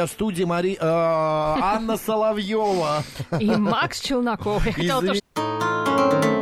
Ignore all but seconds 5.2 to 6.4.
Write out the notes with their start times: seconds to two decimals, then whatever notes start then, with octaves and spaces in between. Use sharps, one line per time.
5.36 A2 D#4
5.60 E3 F4
5.86 F#2 C#4
5.98 C4
6.11 D#3
6.22 A3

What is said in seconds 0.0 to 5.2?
В студии Мари... э, Анна Соловьева. И Макс Челноков. Я хотела тоже